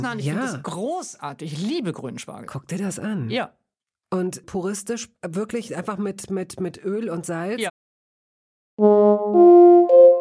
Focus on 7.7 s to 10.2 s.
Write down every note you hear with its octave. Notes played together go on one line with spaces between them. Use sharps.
G#3
F4
C5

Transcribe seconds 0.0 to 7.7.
Nein, ich ja. finde das großartig. Ich liebe grünen Spargel. Guck dir das an. Ja. Und puristisch wirklich einfach mit, mit, mit Öl und Salz Ja.